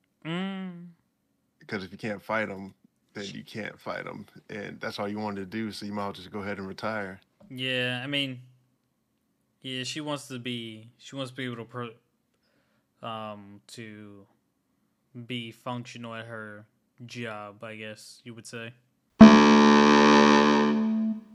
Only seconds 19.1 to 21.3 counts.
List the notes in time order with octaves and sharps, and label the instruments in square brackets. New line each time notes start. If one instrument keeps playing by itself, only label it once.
[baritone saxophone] D2 [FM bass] A3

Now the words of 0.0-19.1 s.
Mm. Because if you can't fight them, then you can't fight them. And that's all you wanted to do. So you might as well just go ahead and retire. Yeah, I mean, yeah, she wants to be. She wants to be able to, pro, um, to be functional at her job. I guess you would say.